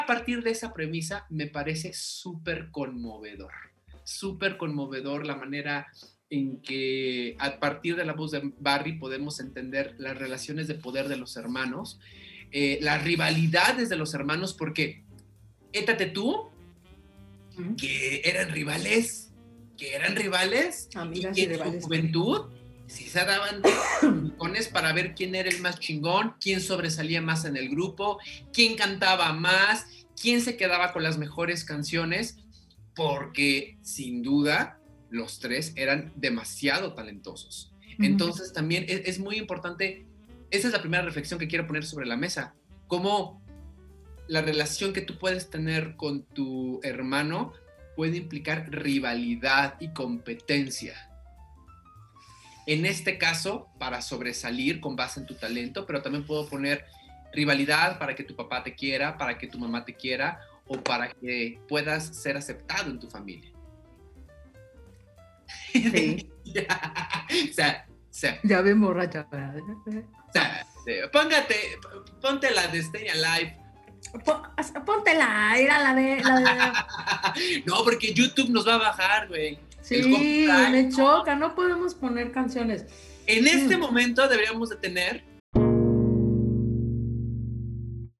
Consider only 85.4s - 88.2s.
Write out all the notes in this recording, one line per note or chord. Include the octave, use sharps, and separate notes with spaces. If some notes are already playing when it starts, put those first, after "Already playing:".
C#2 A#2 G#3